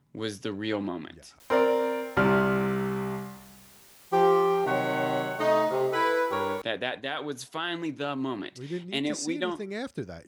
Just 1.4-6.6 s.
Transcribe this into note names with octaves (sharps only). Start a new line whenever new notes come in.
C4 A#4 D5
C2 C3 D5 F6
F3 G4
C3 D#3 F#3 C#5 F#5
C3 A3 D#4
C3
E4 A4 B4
G2 G4 A#4 C#5